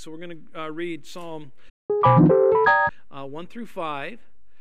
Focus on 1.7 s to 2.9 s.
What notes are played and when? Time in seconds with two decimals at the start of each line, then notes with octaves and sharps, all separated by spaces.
1.90 G#4
2.03 B2 C5 G#5 B5 D6
2.16 D#3 F3 B3 D4 D#4 F4
2.29 G4 A4 C5
2.52 A4 B5
2.66 D5 G5 A#5 D#6 G#6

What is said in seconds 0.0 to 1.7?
So we're going to uh, read Psalm